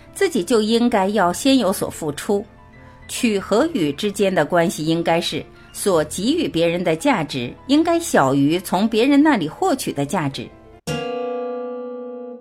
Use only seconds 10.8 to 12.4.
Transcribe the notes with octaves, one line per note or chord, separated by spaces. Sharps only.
A#3 B3 C#4